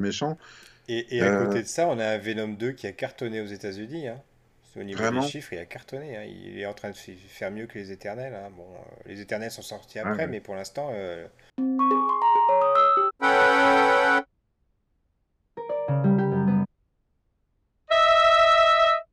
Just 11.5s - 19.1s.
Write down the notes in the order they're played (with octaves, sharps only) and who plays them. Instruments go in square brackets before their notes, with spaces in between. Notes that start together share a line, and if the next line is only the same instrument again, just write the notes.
[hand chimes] C4
C#6
G#4
C6
A#5
G#4
C#5
D#6
E6
G4
[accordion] C#4 A4 B4 F#5 G5
[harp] A#4
D5
C#3
G3
G4
F#2
B3
[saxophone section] D#5 E5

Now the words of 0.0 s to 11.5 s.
méchants. Et, et à Euh, côté de ça, on a un Venom 2 qui a cartonné aux États-Unis. Hein. Au niveau Vraiment des chiffres, il a cartonné. hein. Il est en train de faire mieux que les Éternels. hein. Bon, euh, les Éternels sont sortis Ah après, mais pour l'instant, euh,